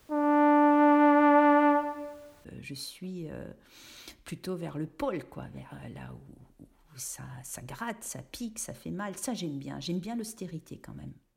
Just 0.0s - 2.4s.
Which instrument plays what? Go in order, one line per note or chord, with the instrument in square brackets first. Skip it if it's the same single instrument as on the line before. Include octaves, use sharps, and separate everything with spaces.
[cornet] D4